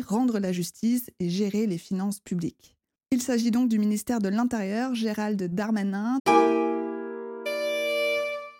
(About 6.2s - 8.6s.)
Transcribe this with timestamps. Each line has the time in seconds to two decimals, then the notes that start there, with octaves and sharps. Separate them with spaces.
6.26 A#3 E4 G4 G#5
7.46 D5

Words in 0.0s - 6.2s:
rendre la justice et gérer les finances publiques. Il s'agit donc du ministère de l'Intérieur, Gérald Darmanin,